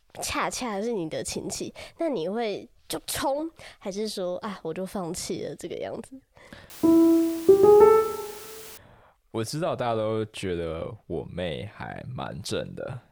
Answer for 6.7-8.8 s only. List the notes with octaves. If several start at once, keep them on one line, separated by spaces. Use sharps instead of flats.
E4
G4
G#4
A4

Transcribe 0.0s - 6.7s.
恰恰是你的亲戚，那你会就冲，还是说啊，我就放弃了这个样子？